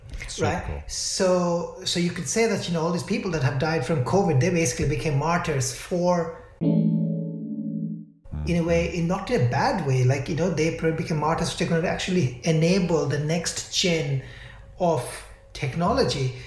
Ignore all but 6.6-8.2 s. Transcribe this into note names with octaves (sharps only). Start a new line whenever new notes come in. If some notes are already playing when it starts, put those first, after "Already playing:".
E3 G#3 A3 C#4 D4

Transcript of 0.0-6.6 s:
So right. cool. So so you could say that you know all these people that have died from COVID, they basically became martyrs for